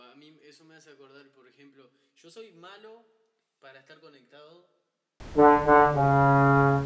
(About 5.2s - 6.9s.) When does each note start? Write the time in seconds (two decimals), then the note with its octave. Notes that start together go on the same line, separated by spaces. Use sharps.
5.37 D3
5.65 D3
5.95 C#3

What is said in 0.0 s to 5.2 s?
A mí eso me hace acordar, por ejemplo, yo soy malo para estar conectado